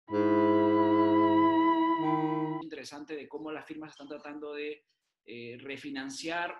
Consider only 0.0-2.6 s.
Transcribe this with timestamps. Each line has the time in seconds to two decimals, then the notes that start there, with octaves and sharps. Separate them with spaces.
0.13 G#2 E4 B5
2.01 D#3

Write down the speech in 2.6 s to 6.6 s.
interesante de cómo las firmas están tratando de eh, refinanciar